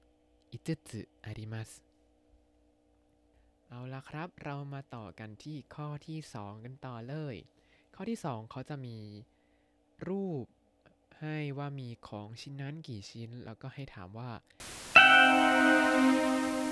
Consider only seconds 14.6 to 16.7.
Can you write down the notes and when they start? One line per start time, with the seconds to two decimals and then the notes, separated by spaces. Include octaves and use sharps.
14.96 C4 D#4 E5 F#5 G5